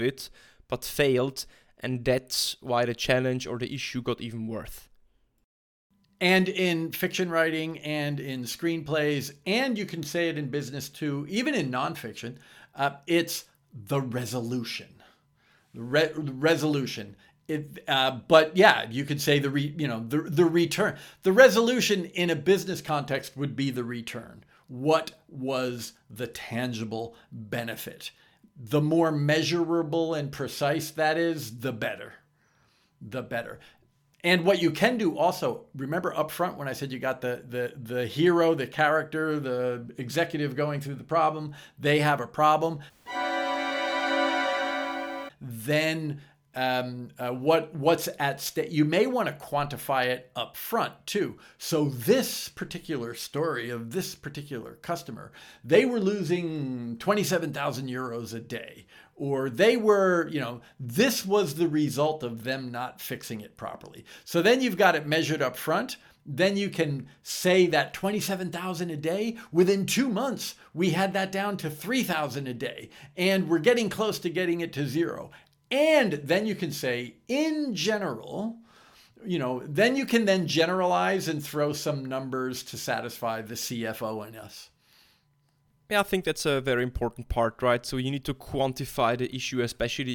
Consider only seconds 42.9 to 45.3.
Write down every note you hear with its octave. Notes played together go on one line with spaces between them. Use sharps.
C#4 E4 D5 F#5 G5 B5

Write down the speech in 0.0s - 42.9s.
it but failed and that's why the challenge or the issue got even worse. And in fiction writing and in screenplays and you can say it in business too even in nonfiction uh, it's the resolution. The re- resolution it, uh, but yeah, you could say the re, you know the the return, the resolution in a business context would be the return. What was the tangible benefit? The more measurable and precise that is, the better. The better. And what you can do also, remember up front when I said you got the the the hero, the character, the executive going through the problem, they have a problem,